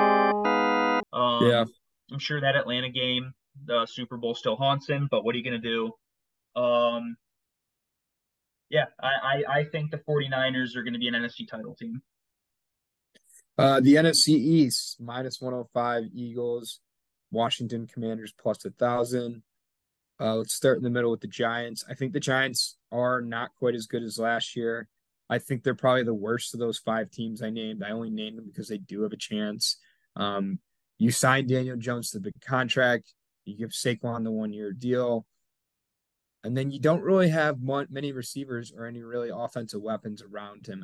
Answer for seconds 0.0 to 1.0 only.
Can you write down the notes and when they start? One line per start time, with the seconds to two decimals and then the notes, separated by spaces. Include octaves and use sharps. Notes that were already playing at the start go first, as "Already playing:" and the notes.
Already playing: G#3 C4 G4 D5
0.44 B3 D#4 B4 F5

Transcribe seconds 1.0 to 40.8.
Yeah. Um, I'm sure that Atlanta game, the Super Bowl still haunts him, but what are you gonna do? Um, yeah, I, I I think the 49ers are gonna be an NFC title team. Uh, the NFC East minus 105 Eagles, Washington Commanders plus a thousand. Uh, let's start in the middle with the Giants. I think the Giants are not quite as good as last year. I think they're probably the worst of those five teams I named. I only named them because they do have a chance. Um, you sign Daniel Jones to the big contract. You give Saquon the one year deal. And then you don't really have many receivers or any really offensive weapons around him